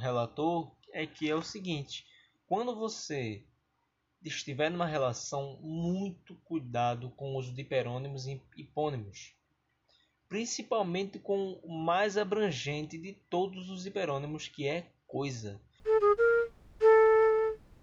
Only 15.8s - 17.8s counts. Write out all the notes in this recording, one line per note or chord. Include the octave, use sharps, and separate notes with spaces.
A4
G#4
A#4
A4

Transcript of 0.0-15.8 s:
relatou é que é o seguinte: quando você estiver numa relação, muito cuidado com o uso de hiperônimos e hipônimos, principalmente com o mais abrangente de todos os hiperônimos, que é coisa.